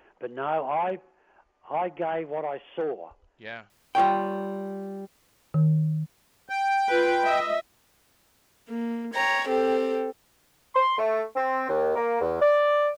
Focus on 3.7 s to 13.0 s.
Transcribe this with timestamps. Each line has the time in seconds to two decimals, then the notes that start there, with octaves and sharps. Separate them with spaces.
3.95 G3 F4 C#5 G5
5.54 D#3
6.49 G5
6.89 F4 B4
7.23 D#5 E5
8.68 A#3
9.14 C#5 G5 A#5
9.48 C4 G4 A4
10.75 C6
10.97 A3
11.36 C4
11.69 D#2
11.96 A#3
12.21 E2
12.40 D5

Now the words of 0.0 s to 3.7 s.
But no, I, I gave what I saw, yeah.